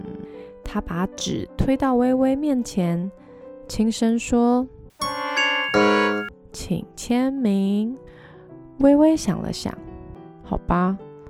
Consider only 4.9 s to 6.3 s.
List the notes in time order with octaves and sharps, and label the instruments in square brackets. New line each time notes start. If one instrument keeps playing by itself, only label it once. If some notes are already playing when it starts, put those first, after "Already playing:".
[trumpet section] C#4 D4 C5 [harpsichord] C#6
[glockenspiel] G#6 C#7 F7
[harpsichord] G#2 [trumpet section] A#4 B4 C#5 [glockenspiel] F6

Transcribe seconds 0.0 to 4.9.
他把纸推到微微面前，轻声说